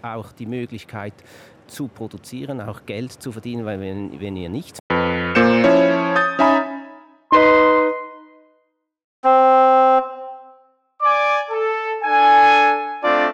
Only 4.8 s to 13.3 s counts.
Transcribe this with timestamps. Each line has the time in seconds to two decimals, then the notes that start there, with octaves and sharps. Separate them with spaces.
4.90 F2 B4
5.35 A#2 A#3 C5 G6 C#7 E7
5.64 F3 C#4 E4 C#5
6.16 D#6 G6 A6
6.39 C#4 D#4 E5 G#5 A#5 B5
7.32 D#4 B4 D#5 C6
9.24 C4
11.01 D5 G#5 D6
11.51 A4
12.03 D4 A4 G#5
13.03 A3 C4 D4 F4 D5